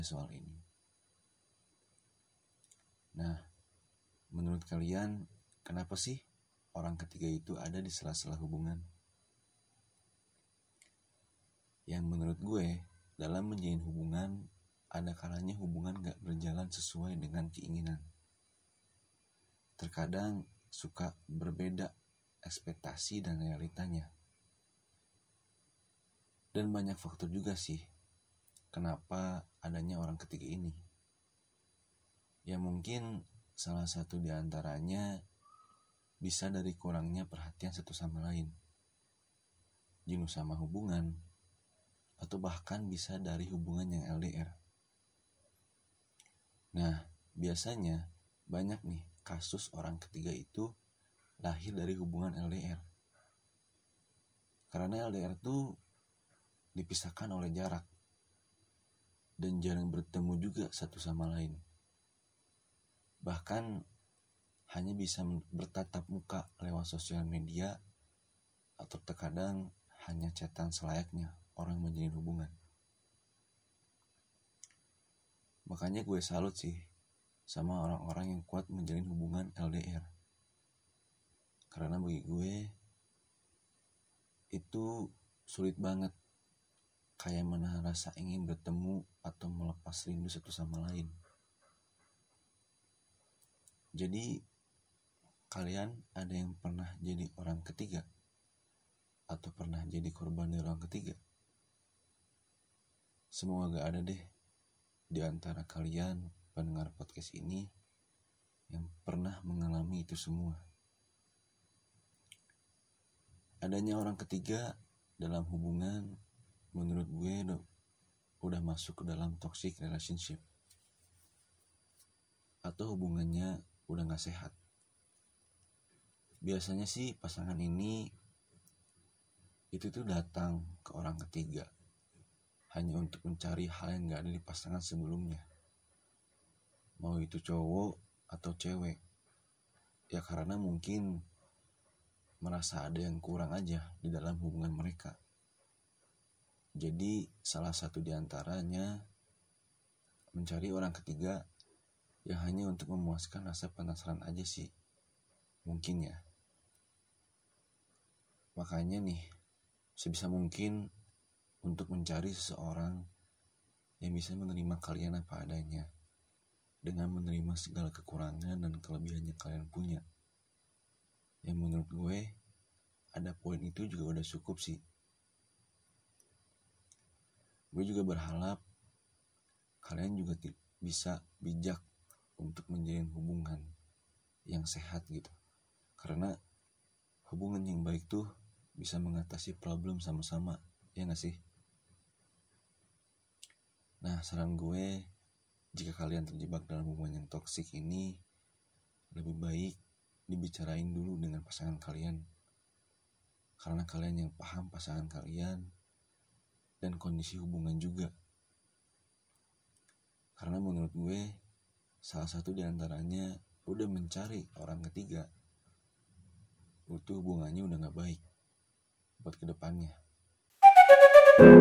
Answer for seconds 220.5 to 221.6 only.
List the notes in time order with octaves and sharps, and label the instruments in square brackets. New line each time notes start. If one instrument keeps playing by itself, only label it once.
[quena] G5
F#5
C#5
C#5
D5
C#5
[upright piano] F3 G#3 B3 [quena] C5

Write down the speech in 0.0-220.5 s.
soal ini. Nah, menurut kalian kenapa sih orang ketiga itu ada di sela-sela hubungan? Yang menurut gue, dalam menjalin hubungan, ada kalanya hubungan gak berjalan sesuai dengan keinginan. Terkadang suka berbeda ekspektasi dan realitanya. Dan banyak faktor juga sih kenapa adanya orang ketiga ini. Ya mungkin salah satu di antaranya bisa dari kurangnya perhatian satu sama lain. Jenuh sama hubungan, atau bahkan bisa dari hubungan yang LDR. Nah, biasanya banyak nih kasus orang ketiga itu lahir dari hubungan LDR. Karena LDR tuh dipisahkan oleh jarak dan jarang bertemu juga satu sama lain. Bahkan hanya bisa bertatap muka lewat sosial media atau terkadang hanya catatan selayaknya orang menjalin hubungan. Makanya gue salut sih sama orang-orang yang kuat menjalin hubungan LDR. Karena bagi gue itu sulit banget kayak menahan rasa ingin bertemu atau melepas rindu satu sama lain. Jadi, kalian ada yang pernah jadi orang ketiga? Atau pernah jadi korban dari orang ketiga? Semoga gak ada deh di antara kalian pendengar podcast ini yang pernah mengalami itu semua. Adanya orang ketiga dalam hubungan menurut gue udah, masuk ke dalam toxic relationship atau hubungannya udah gak sehat. Biasanya sih pasangan ini itu tuh datang ke orang ketiga hanya untuk mencari hal yang gak ada di pasangan sebelumnya. Mau itu cowok atau cewek. Ya karena mungkin merasa ada yang kurang aja di dalam hubungan mereka. Jadi salah satu di antaranya mencari orang ketiga yang hanya untuk memuaskan rasa penasaran aja sih. Mungkin ya. Makanya nih, sebisa mungkin untuk mencari seseorang yang bisa menerima kalian apa adanya dengan menerima segala kekurangan dan kelebihannya kalian punya. Yang menurut gue, ada poin itu juga udah cukup sih gue juga berharap kalian juga bisa bijak untuk menjalin hubungan yang sehat gitu. Karena hubungan yang baik tuh bisa mengatasi problem sama-sama ya gak sih? Nah saran gue jika kalian terjebak dalam hubungan yang toksik ini lebih baik dibicarain dulu dengan pasangan kalian. Karena kalian yang paham pasangan kalian dan kondisi hubungan juga. Karena menurut gue, salah satu di antaranya udah mencari orang ketiga. Itu hubungannya udah gak baik buat ke depannya.